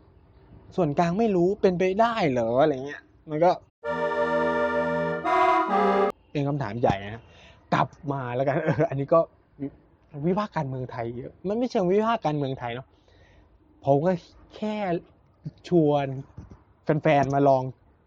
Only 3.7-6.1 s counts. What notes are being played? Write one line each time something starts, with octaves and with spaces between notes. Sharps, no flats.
E2 A#4 D5
E4 F#4 F5 D#6
G3 A#3 C4 G4 G#4